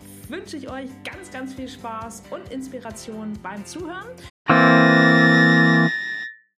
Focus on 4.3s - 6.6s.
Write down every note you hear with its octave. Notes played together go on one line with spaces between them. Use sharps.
E3 A#3 C4 A6 A#6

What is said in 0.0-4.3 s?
wünsche ich euch ganz, ganz viel Spaß und Inspiration beim Zuhören.